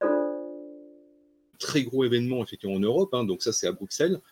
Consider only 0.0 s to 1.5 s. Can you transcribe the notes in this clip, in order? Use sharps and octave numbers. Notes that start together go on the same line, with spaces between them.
D4 F4 A4 C5 D5